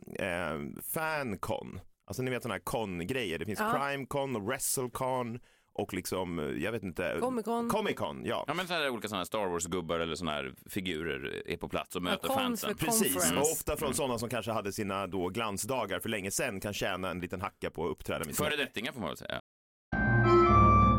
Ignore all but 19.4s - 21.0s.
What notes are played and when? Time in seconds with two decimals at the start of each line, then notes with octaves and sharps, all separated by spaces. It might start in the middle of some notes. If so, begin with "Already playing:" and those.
19.92 A1 G#3 G5
20.07 A#2
20.24 F4 E5 C6 D7
20.46 C2 G#2 D6
20.60 A2 F#3 G3
20.81 A#2 F#3